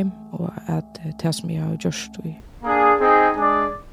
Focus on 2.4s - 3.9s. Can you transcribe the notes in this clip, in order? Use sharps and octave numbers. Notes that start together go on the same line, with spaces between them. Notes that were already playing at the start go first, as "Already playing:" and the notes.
A#3 D4 G#4
C4 D#4 G#4
G#3 D4 G#4 D5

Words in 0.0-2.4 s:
hjem, og at det som jeg har gjort